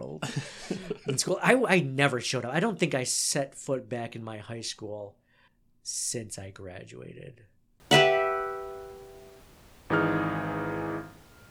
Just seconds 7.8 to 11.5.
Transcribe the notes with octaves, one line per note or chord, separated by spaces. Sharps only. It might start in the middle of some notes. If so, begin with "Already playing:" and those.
G4 B4 E5 F#5
G#1 E3 D#4 G#4 F6